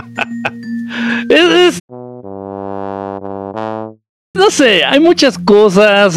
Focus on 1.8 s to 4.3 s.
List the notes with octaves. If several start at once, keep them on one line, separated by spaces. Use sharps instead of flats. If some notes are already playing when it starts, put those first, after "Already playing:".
B2
G2
G2
A2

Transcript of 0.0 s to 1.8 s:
es,